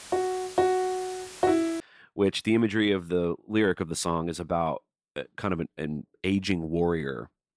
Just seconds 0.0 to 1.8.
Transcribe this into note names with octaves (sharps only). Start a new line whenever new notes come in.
F#4
F#4
F#4
E4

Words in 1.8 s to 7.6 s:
which the imagery of the lyric of the song is about uh, kind of an, an aging warrior